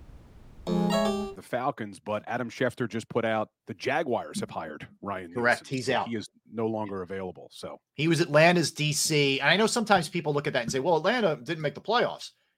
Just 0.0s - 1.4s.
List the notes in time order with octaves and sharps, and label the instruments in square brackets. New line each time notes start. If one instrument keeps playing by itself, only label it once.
[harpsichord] F2 [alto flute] G#3
[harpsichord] C#5 E5 A#5
G4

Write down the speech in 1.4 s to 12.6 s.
the Falcons, but Adam Schefter just put out the Jaguars have hired Ryan. Correct. Nielsen, He's so out. He is no longer available. So He was Atlanta's DC. And I know sometimes people look at that and say, well, Atlanta didn't make the playoffs.